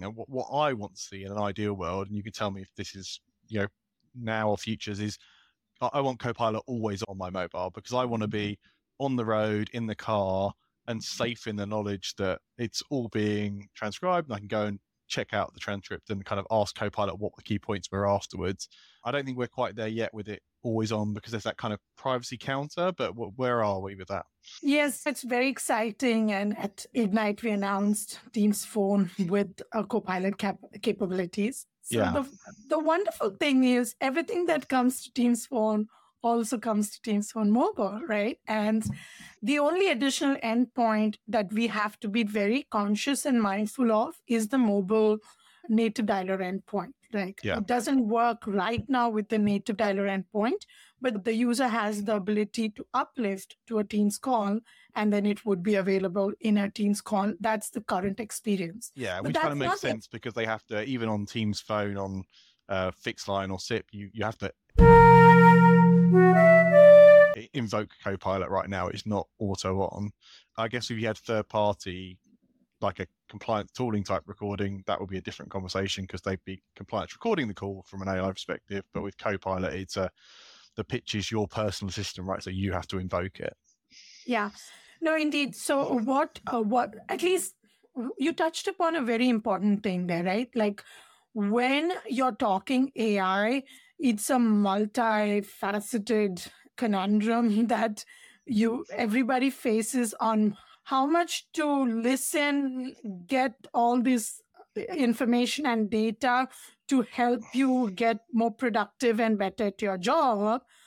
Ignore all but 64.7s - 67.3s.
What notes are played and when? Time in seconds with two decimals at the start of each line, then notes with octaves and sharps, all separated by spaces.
64.79 C3 F3 A#4
66.12 F#4
66.35 E5
66.71 D5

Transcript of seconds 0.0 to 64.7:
Now, what, what I want to see in an ideal world, and you can tell me if this is, you know, now or futures, is I, I want Copilot always on my mobile because I want to be on the road, in the car, and safe in the knowledge that it's all being transcribed and I can go and check out the transcript and kind of ask Copilot what the key points were afterwards. I don't think we're quite there yet with it always on because there's that kind of privacy counter, but w- where are we with that? Yes, it's very exciting. And at Ignite, we announced Teams Phone with a Copilot cap- capabilities. So yeah. the, the wonderful thing is everything that comes to Teams Phone also comes to Teams Phone Mobile, right? And the only additional endpoint that we have to be very conscious and mindful of is the mobile native dialer endpoint. Like yeah. it doesn't work right now with the native dialer endpoint, but the user has the ability to uplift to a Teams call and then it would be available in a Teams call. That's the current experience. Yeah, but which kind of makes sense it. because they have to, even on Teams phone, on uh, fixed line or SIP, you, you have to